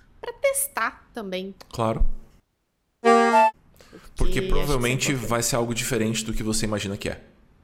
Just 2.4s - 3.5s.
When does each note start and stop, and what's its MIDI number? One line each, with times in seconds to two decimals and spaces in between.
3.05 3.41 58
3.05 3.30 67
3.31 3.46 76
3.31 3.46 81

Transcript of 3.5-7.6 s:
Porque, Porque provavelmente vai ser algo diferente do que você imagina que é.